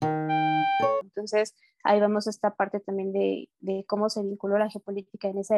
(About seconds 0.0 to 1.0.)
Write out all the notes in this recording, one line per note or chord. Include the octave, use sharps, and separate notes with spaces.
D#3
G5
A4 C#5